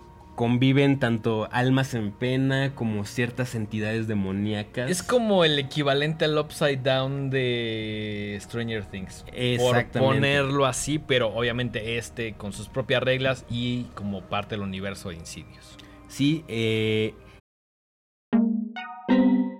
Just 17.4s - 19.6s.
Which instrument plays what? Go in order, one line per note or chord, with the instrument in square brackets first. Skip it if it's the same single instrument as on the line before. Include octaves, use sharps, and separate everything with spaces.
[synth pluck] G#3 A#3
F#5 A#5 D#6
[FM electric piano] G3 B3 C4 [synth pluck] C5 A#5 B6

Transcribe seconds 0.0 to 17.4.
conviven tanto almas en pena como ciertas entidades demoníacas. Es como el equivalente al Upside Down de Stranger Things. Por ponerlo así, pero obviamente este con sus propias reglas y como parte del universo de Insidious. Sí, eh,